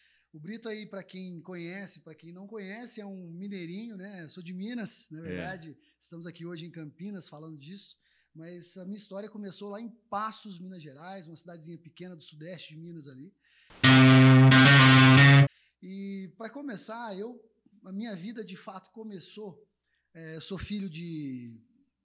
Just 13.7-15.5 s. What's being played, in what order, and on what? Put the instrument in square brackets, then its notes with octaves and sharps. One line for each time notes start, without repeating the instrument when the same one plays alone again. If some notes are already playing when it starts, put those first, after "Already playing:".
[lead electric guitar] C3
C3
C#3
C3
C#3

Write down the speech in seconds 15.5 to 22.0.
E para começar, eu a minha vida de fato começou. É, sou filho de,